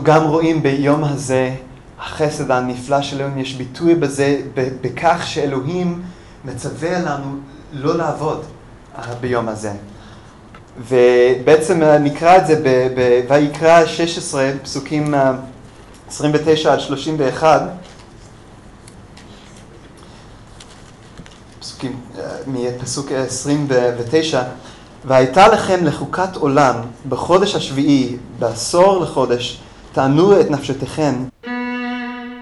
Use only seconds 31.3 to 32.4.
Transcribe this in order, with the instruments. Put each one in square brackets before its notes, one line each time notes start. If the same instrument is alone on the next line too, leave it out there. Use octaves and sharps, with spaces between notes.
[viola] B3